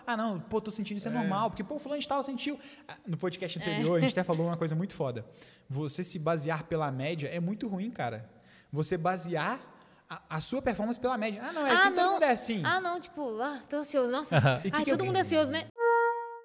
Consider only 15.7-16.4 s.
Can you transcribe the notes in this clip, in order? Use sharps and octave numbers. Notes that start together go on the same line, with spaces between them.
A#4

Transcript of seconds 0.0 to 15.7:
Ah, não, pô, tô sentindo isso é, normal. Porque, pô, fulano de tal sentiu. Ah, No podcast anterior, a gente até falou uma coisa muito foda. Você se basear pela média é muito ruim, cara. Você basear a, a sua performance pela média. Ah, não, é assim, ah, todo não. mundo é assim. Ah, não, tipo, ah, tô ansioso. Nossa, E que ai, que todo eu- mundo é ansioso, né?